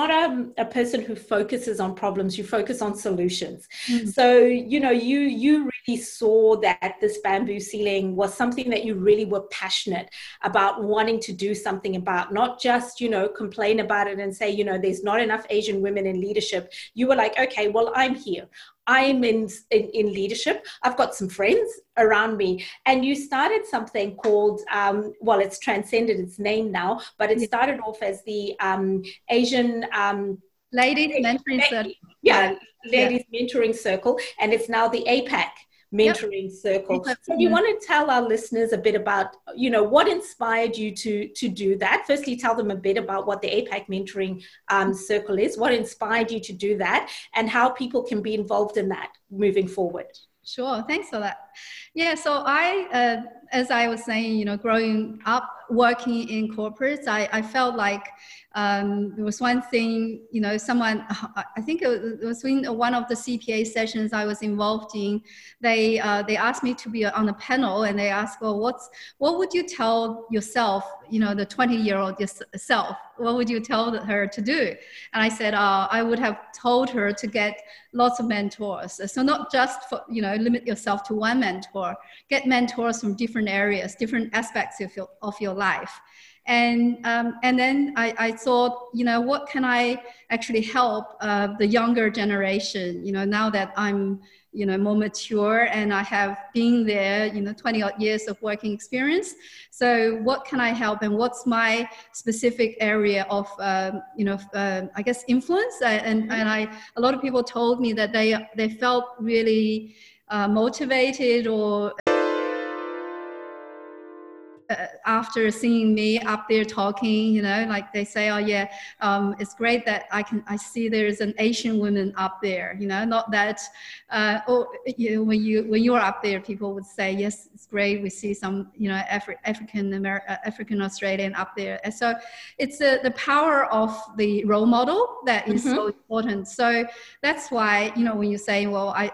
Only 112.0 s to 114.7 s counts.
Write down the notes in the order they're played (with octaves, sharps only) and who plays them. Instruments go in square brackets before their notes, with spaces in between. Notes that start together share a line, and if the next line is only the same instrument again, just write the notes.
[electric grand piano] D#4 F4 A4 B4 C5 D5